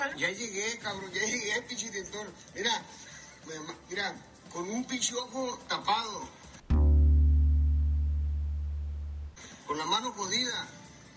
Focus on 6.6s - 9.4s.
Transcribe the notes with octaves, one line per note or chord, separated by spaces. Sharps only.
D2 C4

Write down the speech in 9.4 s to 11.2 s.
con la mano jodida,